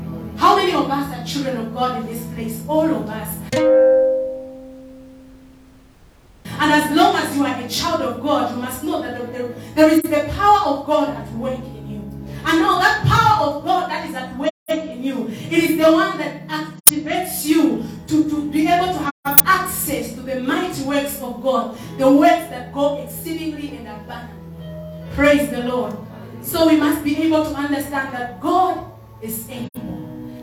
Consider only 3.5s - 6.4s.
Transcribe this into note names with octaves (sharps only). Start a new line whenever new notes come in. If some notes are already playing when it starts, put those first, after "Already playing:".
C4 D#4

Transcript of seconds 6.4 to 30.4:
And as long as you are a child of God, you must know that there, there is the power of God at work in you. And now that power of God that is at work in you, it is the one that activates you to, to be able to have access to the mighty works of God, the works that go exceedingly and abundantly. Praise the Lord. So we must be able to understand that God is able.